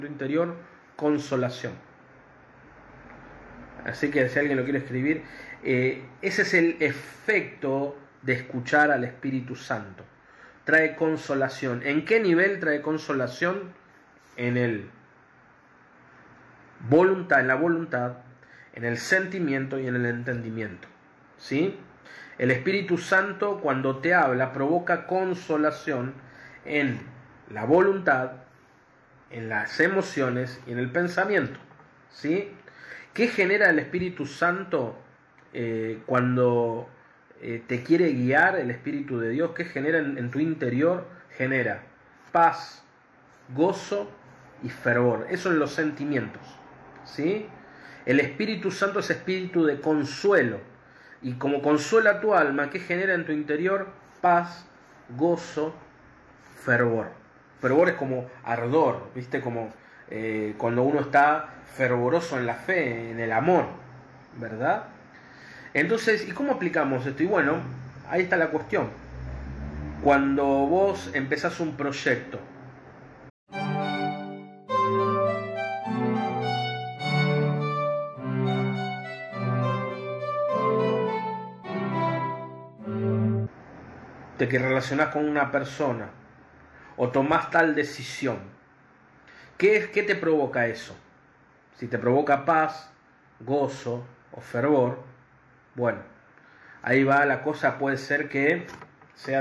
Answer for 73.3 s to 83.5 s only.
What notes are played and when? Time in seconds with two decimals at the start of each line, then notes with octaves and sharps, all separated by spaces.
73.52 D3 G3 G5
73.81 F#5
74.68 A2 G3 C5
74.98 D5
75.26 E5
75.55 G5
75.84 B2 F#3 A3 A5
76.14 G5
76.43 F#5
77.00 D3 F#3 A3 F#5
77.59 D5
78.16 C3 G3
78.46 F#5
78.74 F#5
79.03 E5
79.32 B2 G3 D5
79.62 C5
79.90 D5
80.19 D5
80.48 C3 F#3 A3 C5
80.78 B4
81.07 A4
81.64 C3 E3 G3 F#4
81.93 E4
82.80 A2 G3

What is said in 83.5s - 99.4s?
de que relacionás con una persona o tomás tal decisión, ¿qué, es, ¿qué te provoca eso? Si te provoca paz, gozo o fervor, bueno, ahí va la cosa, puede ser que sea